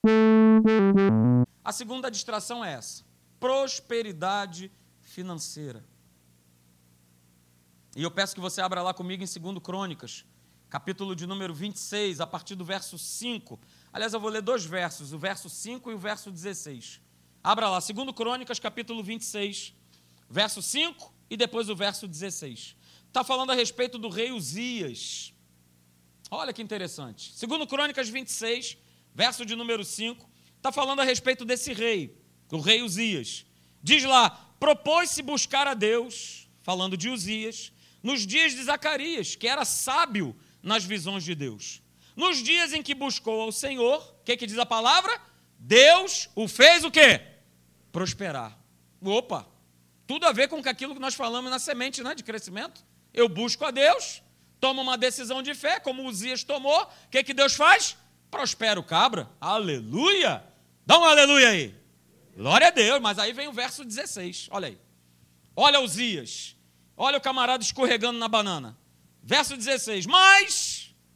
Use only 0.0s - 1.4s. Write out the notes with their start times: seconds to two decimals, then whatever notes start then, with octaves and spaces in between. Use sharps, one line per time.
0.04 A3
0.65 A3
0.79 G3
0.94 G3
1.09 A2
1.24 B2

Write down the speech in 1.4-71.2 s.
A segunda distração é essa: prosperidade financeira. E eu peço que você abra lá comigo em 2 Crônicas, capítulo de número 26, a partir do verso 5. Aliás, eu vou ler dois versos, o verso 5 e o verso 16. Abra lá, 2 Crônicas, capítulo 26, verso 5 e depois o verso 16. Está falando a respeito do rei Uzias. Olha que interessante. 2 Crônicas 26, verso de número 5, está falando a respeito desse rei, o rei Uzias. Diz lá: propôs-se buscar a Deus, falando de Uzias, nos dias de Zacarias, que era sábio nas visões de Deus. Nos dias em que buscou ao Senhor, o que, que diz a palavra? Deus o fez o quê? Prosperar. Opa, tudo a ver com aquilo que nós falamos na semente né, de crescimento. Eu busco a Deus, tomo uma decisão de fé, como Uzias tomou, o que, que Deus faz? Prospera o cabra. Aleluia! Dá um aleluia aí. Glória a Deus, mas aí vem o verso 16, olha aí. Olha Uzias, olha o camarada escorregando na banana. Verso 16, mas,